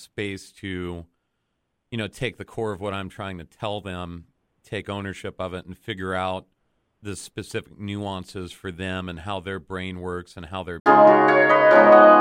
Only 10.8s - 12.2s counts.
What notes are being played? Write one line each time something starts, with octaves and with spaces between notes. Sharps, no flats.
C#3 G#3 D#4 F4 G#4
F#4 A#4
C#5 F5
B4 D#5
F3 G#3 B3 D#4 A#4 C#5
D#5 F#5